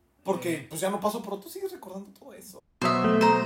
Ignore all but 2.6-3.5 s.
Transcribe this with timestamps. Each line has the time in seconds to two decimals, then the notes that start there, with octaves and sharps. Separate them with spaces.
2.82 B2 F#3 C5 E5 D#6
3.04 A3
3.21 C5 A#5